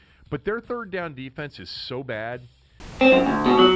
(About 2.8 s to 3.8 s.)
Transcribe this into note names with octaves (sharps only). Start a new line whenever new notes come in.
C4
F#2
D2
B2
F#3